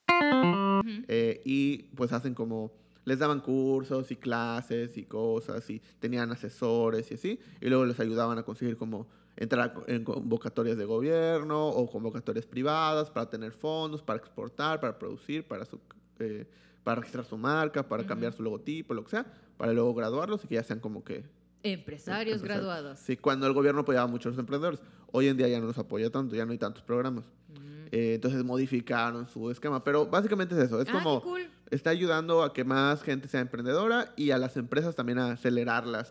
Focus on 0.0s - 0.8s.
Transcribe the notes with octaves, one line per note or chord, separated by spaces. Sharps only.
F4
D4
C4
F3
G3